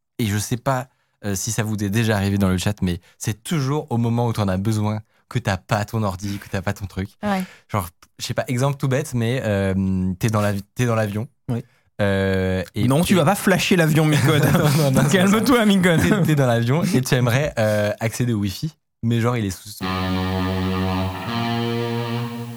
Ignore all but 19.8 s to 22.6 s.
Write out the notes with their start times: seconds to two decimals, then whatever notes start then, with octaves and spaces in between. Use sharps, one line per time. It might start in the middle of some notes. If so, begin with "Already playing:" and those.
19.81 F#2
21.27 A#2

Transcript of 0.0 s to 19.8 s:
Et je sais pas euh, si ça vous est déjà arrivé dans le chat, mais c'est toujours au moment où tu en as besoin que t'as pas ton ordi, que t'as pas ton truc. Ouais. Genre, je sais pas, exemple tout bête, mais euh, t'es dans, la, l'avion. Oui. Euh, et, non, tu et- vas pas flasher l'avion, Micode. Calme-toi, Micode. t'es dans l'avion et tu aimerais euh, accéder au Wi-Fi, mais genre il est sous,